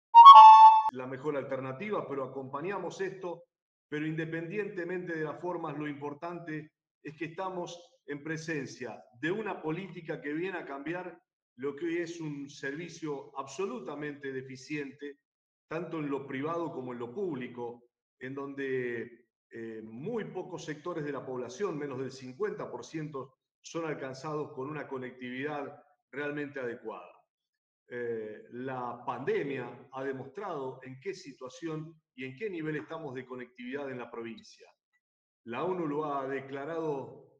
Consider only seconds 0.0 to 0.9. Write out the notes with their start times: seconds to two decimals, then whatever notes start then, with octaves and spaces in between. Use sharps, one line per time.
0.15 A#5
0.24 C#6
0.34 A5